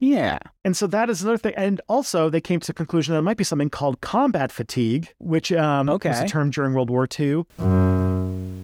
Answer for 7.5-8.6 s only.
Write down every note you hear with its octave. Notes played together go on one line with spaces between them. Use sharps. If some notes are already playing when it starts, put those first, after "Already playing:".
F#2